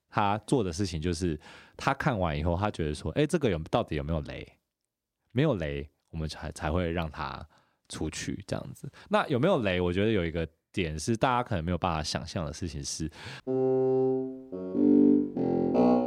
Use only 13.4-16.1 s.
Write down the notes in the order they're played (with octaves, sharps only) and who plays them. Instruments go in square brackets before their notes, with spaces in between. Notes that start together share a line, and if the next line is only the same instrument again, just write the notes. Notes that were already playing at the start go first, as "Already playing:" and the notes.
[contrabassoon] C3
F#2
G1
F1
B1